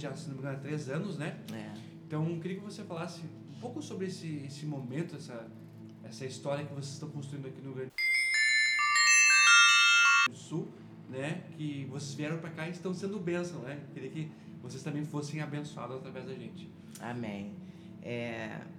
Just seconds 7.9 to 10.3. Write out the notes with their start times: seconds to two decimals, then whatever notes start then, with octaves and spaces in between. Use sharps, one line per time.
7.98 C7
8.14 C#7
8.34 A6
8.49 A6
8.66 A6
8.79 D6
8.96 A#6
9.07 E7
9.30 G6
9.47 F6
9.69 F#7
10.05 C#6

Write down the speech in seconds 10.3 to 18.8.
do Sul, né? Que vocês vieram para cá e estão sendo bênção, né? Queria que vocês também fossem abençoados através da gente. Amém. É,